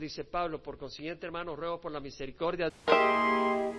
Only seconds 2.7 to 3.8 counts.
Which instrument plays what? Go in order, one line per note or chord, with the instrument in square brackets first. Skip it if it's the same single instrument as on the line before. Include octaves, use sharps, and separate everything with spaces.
[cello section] A#3 E4 G#4 [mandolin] G4 D#5 [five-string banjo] A#4 E5 [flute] C6